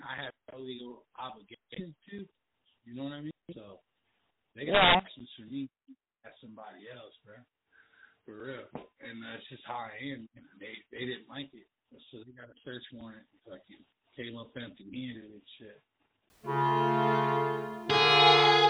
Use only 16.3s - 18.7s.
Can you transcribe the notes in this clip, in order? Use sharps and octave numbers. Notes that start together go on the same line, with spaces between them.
C#3 A3 F4
D3 F4 G#4 A#4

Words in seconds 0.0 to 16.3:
I have no legal obligation to. You know what I mean? So they got Yeah. options for me. That's somebody else, bro. For real. And that's just how I am. They they didn't like it. So they got a search warrant. Fucking came up empty handed and shit.